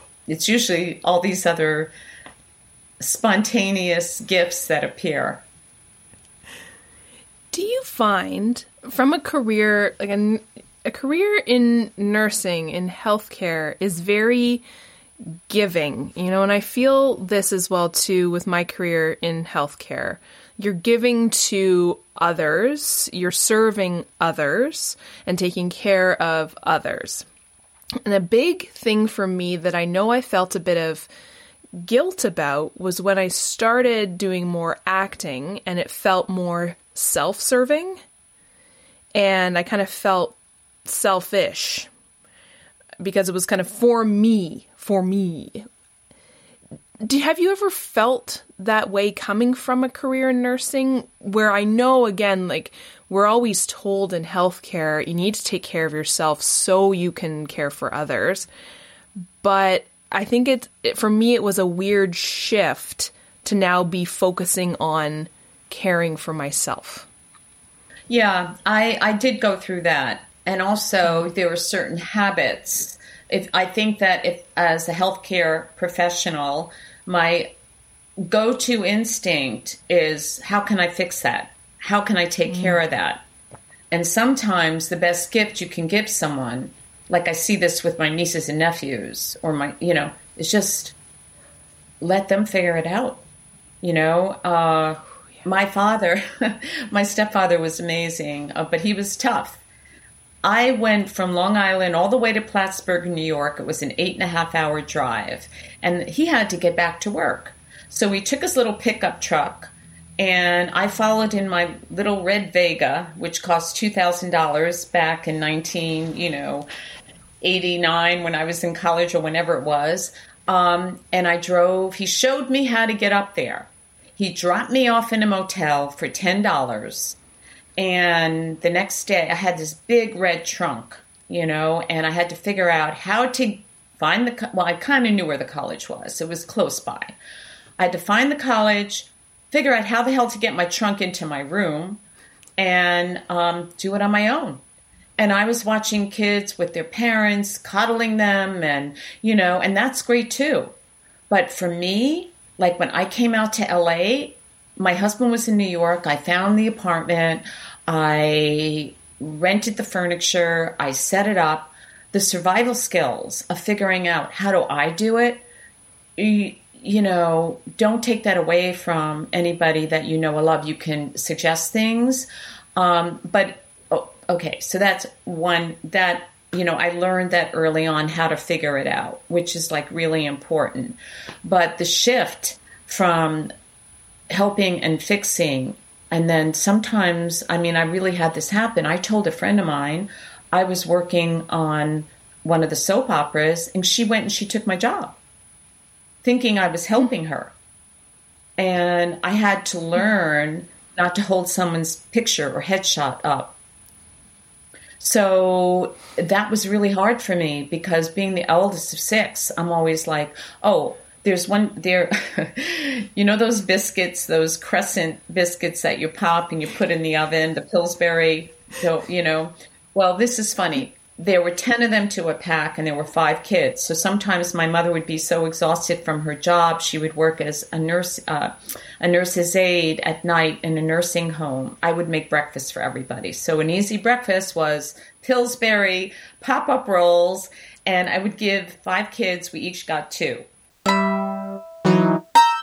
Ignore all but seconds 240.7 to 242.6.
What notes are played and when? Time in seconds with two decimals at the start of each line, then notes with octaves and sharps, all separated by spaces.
240.86 G3 E5 B5
241.85 E3 F#3 D#4
242.35 A#5 E6 G6